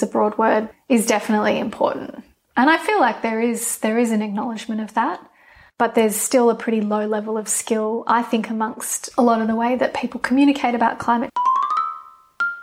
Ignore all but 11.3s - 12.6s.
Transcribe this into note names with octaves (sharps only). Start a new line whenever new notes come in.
B5
C6
C#6
D6
D#6
E6
F6